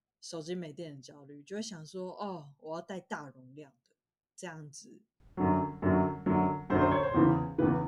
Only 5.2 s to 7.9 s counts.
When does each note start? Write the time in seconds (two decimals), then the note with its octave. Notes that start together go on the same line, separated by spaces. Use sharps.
5.37 F#2 D3 F#3
5.82 F#2 D3 F#3
6.26 F#2 D3 F#3
6.70 F#2 D3 F#3 C5
6.81 C5
6.92 C#5
7.03 C5
7.14 E2 C#3 E3
7.58 E2 C#3 E3 B4